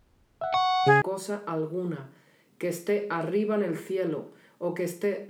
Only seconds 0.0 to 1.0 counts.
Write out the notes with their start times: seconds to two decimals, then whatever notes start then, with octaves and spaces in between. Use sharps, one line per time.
0.41 E5 F#5
0.54 F#5 C#6
0.87 C#3 G#4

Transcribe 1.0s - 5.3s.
cosa alguna, que esté arriba en el cielo, o que esté